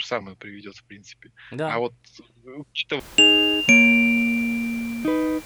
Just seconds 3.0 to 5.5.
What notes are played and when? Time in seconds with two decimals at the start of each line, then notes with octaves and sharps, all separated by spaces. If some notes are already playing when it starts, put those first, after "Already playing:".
3.18 D#4 G#4 F7
3.69 A#3 C#5 D7
5.05 D#4 B4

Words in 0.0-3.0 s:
самое приведет, в принципе. Да. А вот что-то